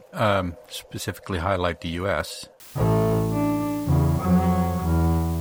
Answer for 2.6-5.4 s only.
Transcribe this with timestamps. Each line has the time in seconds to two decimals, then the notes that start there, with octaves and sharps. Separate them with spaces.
2.76 A1 A3
3.33 D4
3.86 E2 C#3
4.21 F2 F#3
4.83 E2